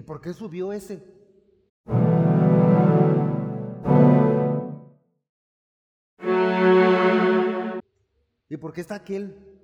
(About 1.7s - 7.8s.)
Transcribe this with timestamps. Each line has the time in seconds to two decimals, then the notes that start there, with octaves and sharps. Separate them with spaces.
1.88 B2 D3 E3 F#3 G3 A3
3.83 B2 D3 F3 F#3 A3 B3
6.21 F#3 A3